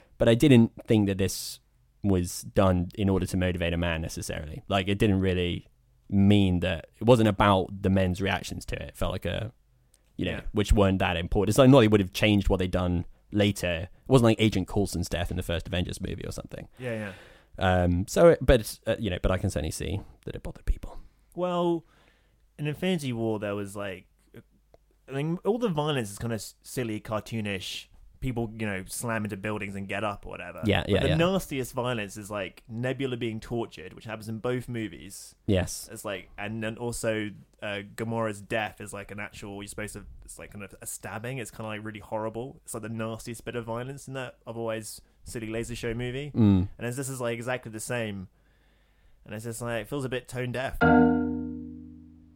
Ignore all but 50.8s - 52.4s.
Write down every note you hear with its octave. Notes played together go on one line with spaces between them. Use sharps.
E2 E3 B3 A#4 F5 F6